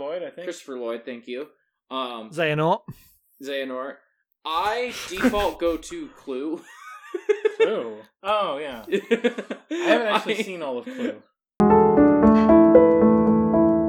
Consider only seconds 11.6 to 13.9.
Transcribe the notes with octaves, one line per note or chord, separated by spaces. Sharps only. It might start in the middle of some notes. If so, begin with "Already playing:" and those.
Already playing: G#3 F#4
A4
D4
A3
E4
B4
A3
A3
E4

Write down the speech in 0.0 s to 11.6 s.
Lloyd, I think. Christopher Lloyd. Thank you, um, Xehanort. Xehanort. I default go to Clue. Clue. Oh yeah, I I haven't actually seen all of Clue.